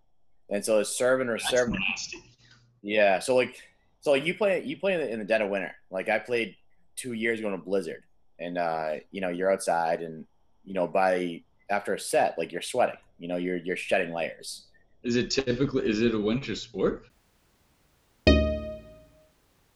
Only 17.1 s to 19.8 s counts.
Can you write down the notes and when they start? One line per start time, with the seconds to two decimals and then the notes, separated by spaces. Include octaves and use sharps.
18.27 A1 D2 D#5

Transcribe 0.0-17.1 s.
and so it's serve and reserve. nasty. Yeah, so like so like you play you play in the, in the dead of winter. Like I played two years ago in a blizzard, and uh, you know you're outside, and you know by after a set, like you're sweating. You know you're you're shedding layers. Is it typically is it a winter sport?